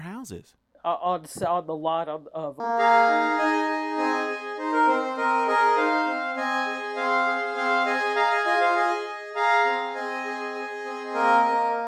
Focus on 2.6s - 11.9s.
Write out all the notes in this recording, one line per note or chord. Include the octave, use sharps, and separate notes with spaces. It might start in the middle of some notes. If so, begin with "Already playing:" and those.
Already playing: A#3
G#4 F5 A#5
D#4
D#4 D#5 G#5
G#4
C4 D#5 G#5
G#4
D#4 C5
A#4
C4 C5
C5
C4 A#4 D#5
G#4 A#4 D#5
D#4 C5 F5
C4
C4 D#5 G#5
G#4
C4 C5 F5
G#4
C4 C5 F5
G#4 D#5 G#5
G#4 F5 A#5
D#5 G#5
F4 D#5 G#5
C5 F5
G#4 D#5 G#5
G#4
G#4 F5 A#5
C4
C4 D#5 G#5
G#4
G#4
C4
A#3 A#4 D#5
A#3